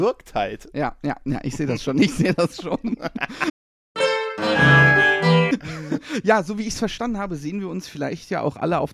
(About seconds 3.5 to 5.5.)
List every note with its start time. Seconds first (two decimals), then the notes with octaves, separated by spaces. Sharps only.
3.96 A4 A#4 C5
4.38 G#2 A#3
4.55 C#2 G2 D3 E3 B3 G#5
4.96 D3 G4
5.22 E3 A#3 B5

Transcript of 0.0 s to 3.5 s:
wirkt halt. Ja, ja, ja, ich sehe das schon, ich sehe das schon.